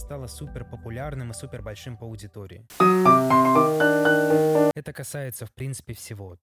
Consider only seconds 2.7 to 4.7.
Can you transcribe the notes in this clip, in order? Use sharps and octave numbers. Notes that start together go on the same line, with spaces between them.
F#3 D#6
C3 D6
C3 C6
C6
D#3 D6
D4 F#6
D#3 F#6
D#3
D4